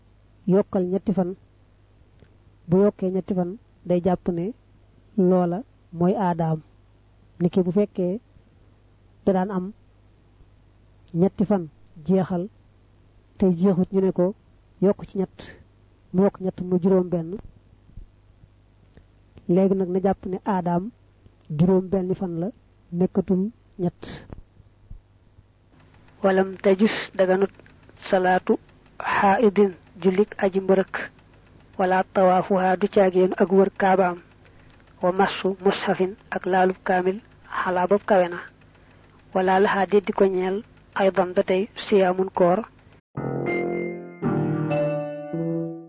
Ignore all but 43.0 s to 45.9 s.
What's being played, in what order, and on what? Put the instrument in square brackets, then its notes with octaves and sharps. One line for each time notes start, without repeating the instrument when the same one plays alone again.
[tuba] F1 [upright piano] C#2
[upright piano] F3 F4 C7
[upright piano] A#2 D3 G3 [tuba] D#3
[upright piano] D4 F#5 E7
[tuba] E3